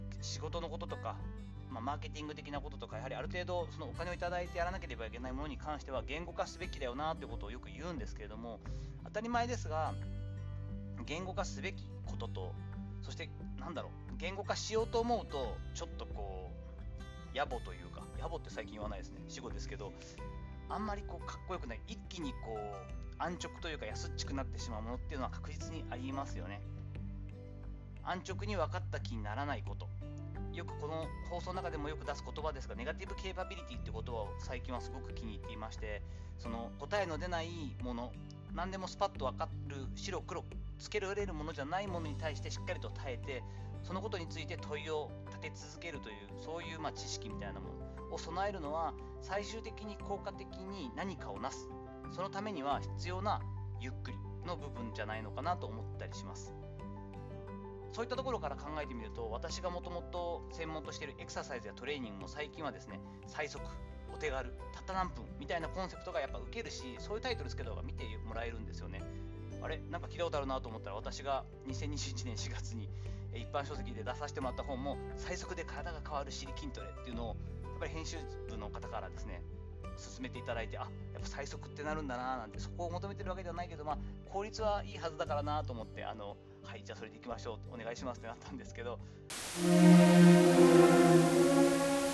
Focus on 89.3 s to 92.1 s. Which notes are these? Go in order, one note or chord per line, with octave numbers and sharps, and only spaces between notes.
F3 D#4
E3 C4 F4
C#4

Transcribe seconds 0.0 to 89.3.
仕事のこととか、まあ、マーケティング的なこととかやはりある程度そのお金をいただいてやらなければいけないものに関しては言語化すべきだよなということをよく言うんですけれども当たり前ですが言語化すべきこととそしてなんだろう言語化しようと思うとちょっとこう野暮というか野暮って最近言わないですね。死語ですけどあんまりこうかっこよくない。一気にこう安直というか安っちくなってしまうものっていうのは確実にありますよね。安直に分かった気にならないこと。よくこの放送の中でもよく出す言葉ですがネガティブケーパビリティって言葉を最近はすごく気に入っていましてその答えの出ないもの何でもスパッと分かる白黒つけられるものじゃないものに対してしっかりと耐えてそのことについて問いを立て続けるというそういうま知識みたいなものを備えるのは最終的に効果的に何かをなす。そのためには必要なゆっくりの部分じゃないのかなと思ったりします。そういったところから考えてみると私がもともと専門としているエクササイズやトレーニングも最近はですね最速お手軽たった何分みたいなコンセプトがやっぱ受けるしそういうタイトルつけた方が見てもらえるんですよね。あれ？なんか聞いたことあるなと思ったら私が2021年4月に 一般書籍で出させてもらった本も最速で体が変わる尻筋トレっていうのをやっぱり編集部の方からですね進めていただいてあやっぱ最速ってなるんだななんてそこを求めてるわけではないけどまあ効率はいいはずだからなと思ってあのはいじゃあそれでいきましょうお願いしますってなったんですけど